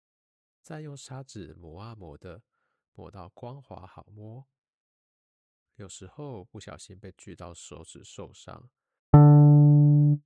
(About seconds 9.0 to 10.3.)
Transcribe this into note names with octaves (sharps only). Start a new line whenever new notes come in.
D3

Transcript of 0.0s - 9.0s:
再用砂纸磨啊磨的。磨到光滑好摸，有时候不小心被锯到手指受伤，